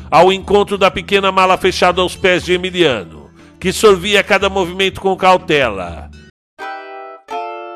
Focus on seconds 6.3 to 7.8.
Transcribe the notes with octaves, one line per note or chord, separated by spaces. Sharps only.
D#4 G4 B4 E5
F4 A4 D5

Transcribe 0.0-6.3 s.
ao encontro da pequena mala fechada aos pés de Emiliano, que sorvia cada movimento com cautela.